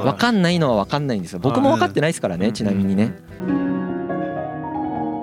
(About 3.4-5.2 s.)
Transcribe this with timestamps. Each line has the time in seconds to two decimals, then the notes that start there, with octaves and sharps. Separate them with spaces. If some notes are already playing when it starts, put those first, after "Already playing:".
Already playing: B2 F#3 F4
3.48 C#4
3.69 F#3
3.89 F4
4.09 D#3 C#5 F5
4.29 D#3
4.36 D#5 F#5
4.50 D#3
4.63 A#5
4.70 D#3 G#5
4.84 F#5
4.91 A#3 F5 G#5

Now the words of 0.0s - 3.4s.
分かんないのは分かんないんですよ。僕も分かってないですからね、ちなみにね。